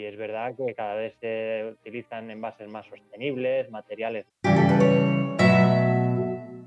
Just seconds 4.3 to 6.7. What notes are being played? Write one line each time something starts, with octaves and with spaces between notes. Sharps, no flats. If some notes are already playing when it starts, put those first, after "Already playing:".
C#3 E3 G3 G4
A4
B4
C#5
B2 F#3 A3 E5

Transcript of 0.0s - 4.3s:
es verdad que cada vez se utilizan envases más sostenibles, materiales